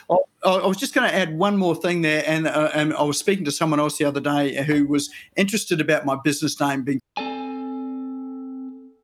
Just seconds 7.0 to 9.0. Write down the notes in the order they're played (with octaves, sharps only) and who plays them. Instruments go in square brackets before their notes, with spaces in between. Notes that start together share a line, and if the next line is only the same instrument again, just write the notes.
[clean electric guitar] C4 A4 D5 G#5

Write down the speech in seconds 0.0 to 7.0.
Oh, I was just going to add one more thing there, and, uh, and I was speaking to someone else the other day who was interested about my business name being